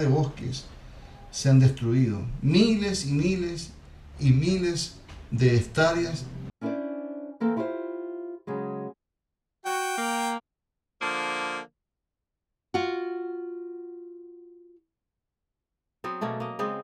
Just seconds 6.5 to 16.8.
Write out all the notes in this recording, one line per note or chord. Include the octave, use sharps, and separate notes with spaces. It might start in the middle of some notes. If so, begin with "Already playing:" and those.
C#4 D4 E4 A4 C5 D5
E3 A#3 C4 A4
E4 F4 G4 A#4 C5
C#3 F#3 G#3
F#4 G5
A#3
D3 F3 A#3
F4 F#4
F#3 B3 C4
B2 A3 A#3 C#4
A#3 D#5
C#3 G#3 B3 C4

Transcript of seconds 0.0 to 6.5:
de bosques se han destruido. Miles y miles y miles de hectáreas